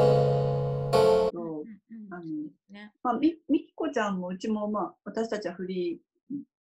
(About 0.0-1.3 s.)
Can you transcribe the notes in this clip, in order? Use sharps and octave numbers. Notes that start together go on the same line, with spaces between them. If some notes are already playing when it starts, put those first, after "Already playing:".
Already playing: F2 C#3 G#3 B3
F#2 F3 A3